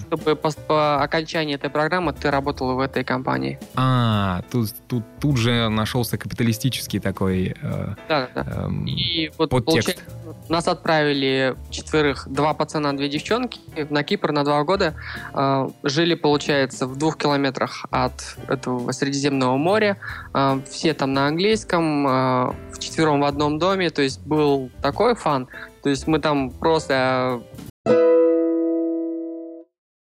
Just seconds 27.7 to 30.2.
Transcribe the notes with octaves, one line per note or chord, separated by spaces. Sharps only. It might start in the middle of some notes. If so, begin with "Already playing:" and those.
E4 B4 D#5 E5